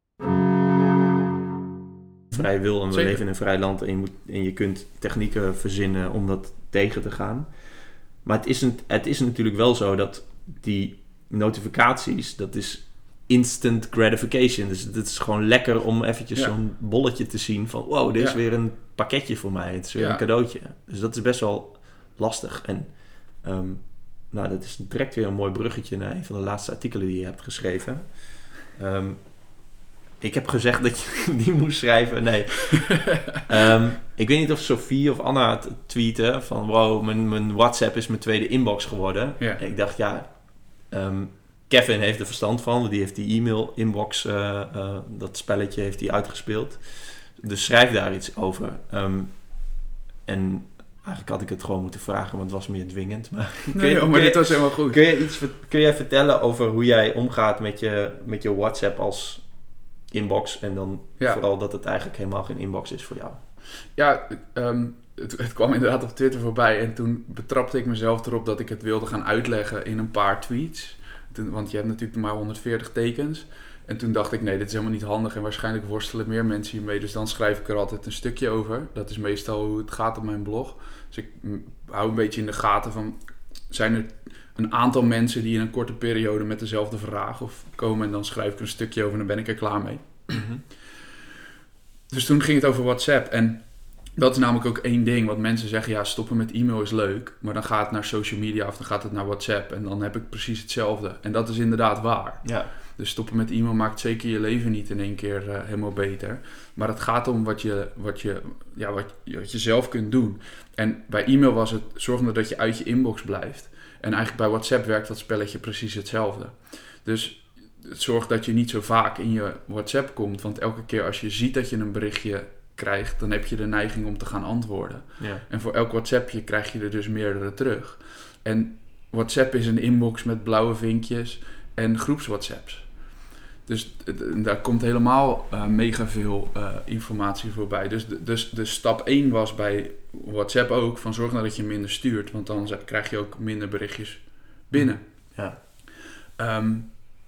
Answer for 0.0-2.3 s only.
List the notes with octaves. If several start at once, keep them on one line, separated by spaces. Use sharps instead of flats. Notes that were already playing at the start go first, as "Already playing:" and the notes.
F#2 C#3